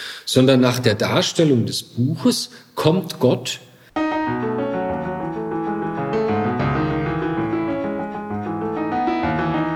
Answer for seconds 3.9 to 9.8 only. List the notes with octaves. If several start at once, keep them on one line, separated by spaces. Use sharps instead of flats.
D#4
D#4
B2
A3
C#4
F#3
D#2
F#3
E3
A3
E3
G#3
E3
C#3
A3
G#2
B2
C#2
D#3
D#3
E3
E3
A2
E4
C#4
G#3
G#3
G#3
G#2
E3
A3
D#4
B3
E4
D#2
E3
D#4